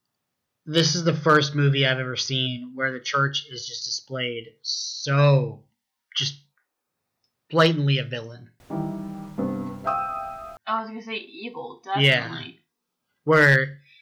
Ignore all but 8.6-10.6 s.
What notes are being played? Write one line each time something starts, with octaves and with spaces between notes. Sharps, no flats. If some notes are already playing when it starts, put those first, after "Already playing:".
D#3 E3 G3 E4
G2 C3 B3
E5 F5 G5 D#6 E6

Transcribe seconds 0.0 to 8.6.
this is the first movie I've ever seen where the church is just displayed so just blatantly a villain.